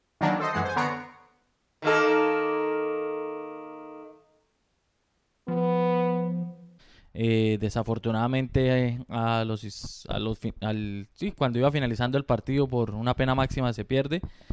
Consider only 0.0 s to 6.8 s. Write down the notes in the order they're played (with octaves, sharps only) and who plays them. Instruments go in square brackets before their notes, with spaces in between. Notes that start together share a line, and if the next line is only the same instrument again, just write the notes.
[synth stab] D#3 E3 F#3 A#3 D4
A4 C5 D#5
F#2 E3 G#3 F#5 C7
C5 G#5
D3 B3 C#5 A#5 C7 D7
[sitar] D#3 A#3 A4
[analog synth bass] F3 [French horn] B3